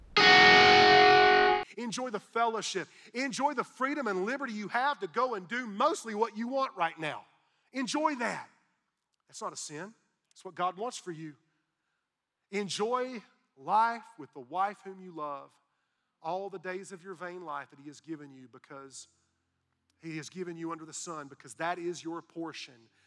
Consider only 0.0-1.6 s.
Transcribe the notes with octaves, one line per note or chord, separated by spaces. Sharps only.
F#4 G#4